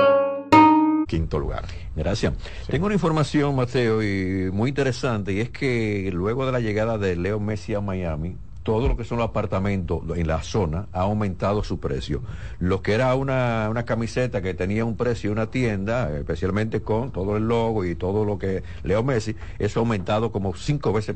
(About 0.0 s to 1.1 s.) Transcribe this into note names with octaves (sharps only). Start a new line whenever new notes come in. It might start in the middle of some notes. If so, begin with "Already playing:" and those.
Already playing: C#4
D#4